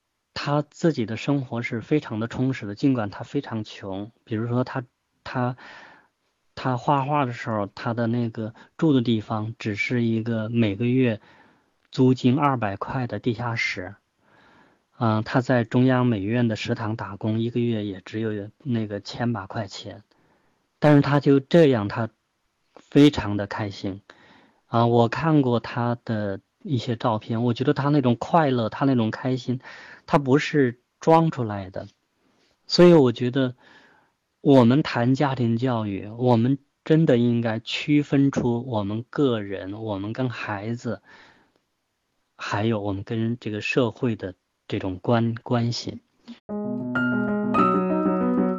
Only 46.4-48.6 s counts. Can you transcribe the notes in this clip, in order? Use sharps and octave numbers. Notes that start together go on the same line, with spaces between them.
G#3
B2
B2
B2 F6
G#3
G#3
B2
D#6
F#3 E6
F#3
D#4
F#3
B3
F#3